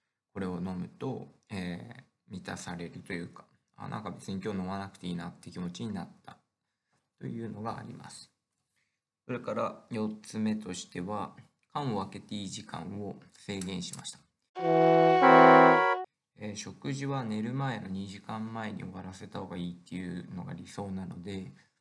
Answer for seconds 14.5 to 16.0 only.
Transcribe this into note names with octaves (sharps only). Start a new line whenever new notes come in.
E3 F#4
E3 C4 A#4 C#5 B5